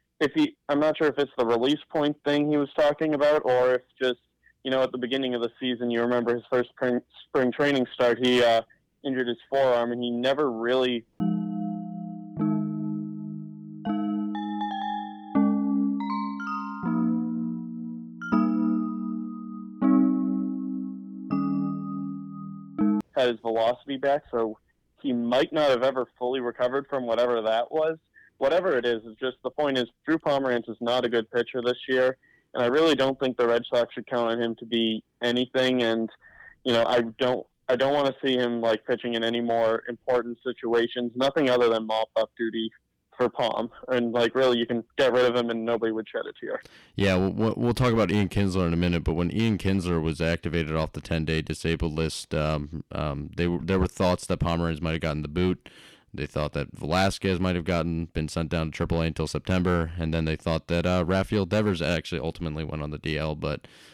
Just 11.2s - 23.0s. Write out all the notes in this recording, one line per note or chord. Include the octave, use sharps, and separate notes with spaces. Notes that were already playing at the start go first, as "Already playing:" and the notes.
Already playing: F3 G#3 D#4 F5
D#3 G#3 D#4
G#3 D#4 F5
G#5
G#5
G5
G#5
G#3 C#4
A#5
C6
F6
D#6
F3 A#3 D#4
F6
G3 A#3 D#4 D#6
G3 C4 D#4
D#3 G3 C#4 D#6
G#3 D#4